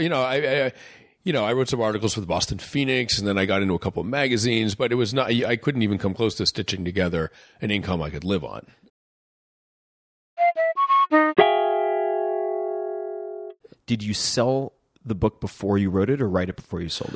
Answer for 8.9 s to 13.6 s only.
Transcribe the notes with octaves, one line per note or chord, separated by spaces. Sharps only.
F5
E5
C#6
C#6
D#4
F#4 G#4 E5 F5 G5 G#5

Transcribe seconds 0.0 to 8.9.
You know, I, I, you know, I wrote some articles for the Boston Phoenix, and then I got into a couple of magazines. But it was not. I couldn't even come close to stitching together an income I could live on.